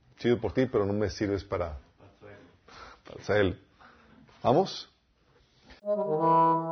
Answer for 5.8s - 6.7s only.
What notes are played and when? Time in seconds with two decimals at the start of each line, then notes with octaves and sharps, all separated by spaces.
5.84 G#3
5.95 G3
6.05 D#3
6.16 E3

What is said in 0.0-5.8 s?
sirve por ti, pero no me sirves para, para Él. ¿Vamos?